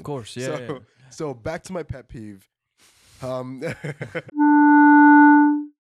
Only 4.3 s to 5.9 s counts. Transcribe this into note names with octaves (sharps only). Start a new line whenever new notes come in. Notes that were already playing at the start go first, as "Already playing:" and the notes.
D4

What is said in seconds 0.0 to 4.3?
Of course, yeah. So, yeah. so back to my pet peeve. Um,